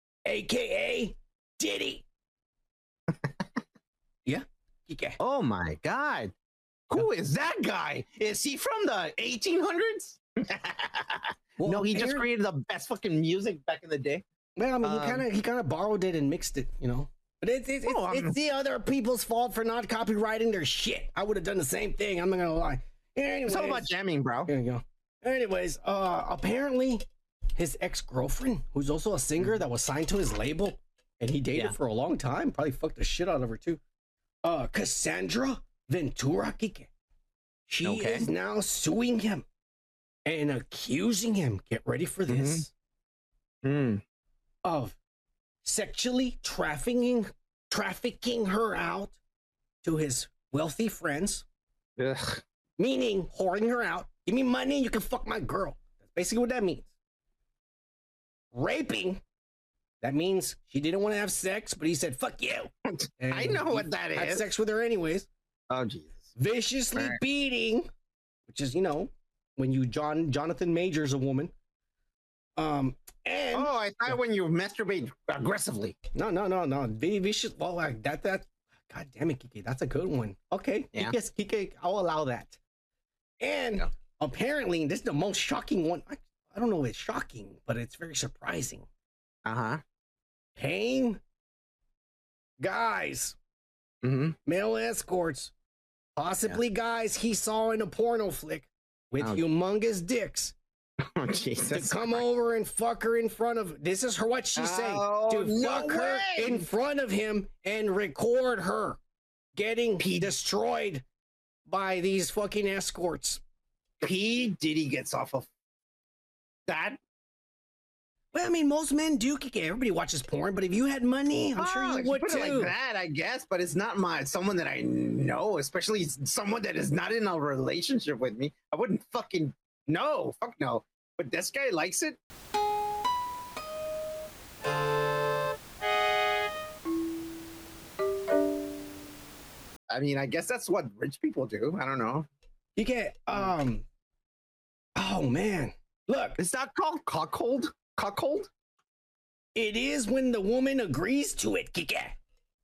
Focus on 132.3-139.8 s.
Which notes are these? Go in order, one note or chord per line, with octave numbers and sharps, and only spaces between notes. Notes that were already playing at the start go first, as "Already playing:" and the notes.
G#4
B5
D#5
D3 D4 F4 G#4 A4 C5
G#4 D#5 F#5
E4
G4 D#5
D4 G4 A#4 D5 E5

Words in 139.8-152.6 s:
I mean, I guess that's what rich people do. I don't know. you get um oh man look Is that called cockhold? Cockhold? it is when the woman agrees to it Kike.